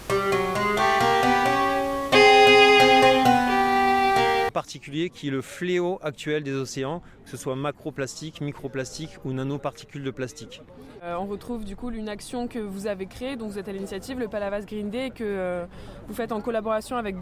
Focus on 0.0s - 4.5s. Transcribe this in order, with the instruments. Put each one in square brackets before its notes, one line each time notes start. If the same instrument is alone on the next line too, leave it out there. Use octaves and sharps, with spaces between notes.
[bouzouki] G3
F#3
G#3
[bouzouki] A3 [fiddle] G4
[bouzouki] A#3
B3
C#4
[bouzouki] C4 [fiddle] G#4
[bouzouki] C4
C4
C4
B3
[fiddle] G4
[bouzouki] A#3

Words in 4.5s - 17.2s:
particulier qui est le fléau actuel des océans, que ce soit macroplastique, microplastique ou nanoparticules de plastique. Euh, on retrouve du coup une action que vous avez créée, dont vous êtes à l'initiative, le Palavas Green Day, que euh, vous faites en collaboration avec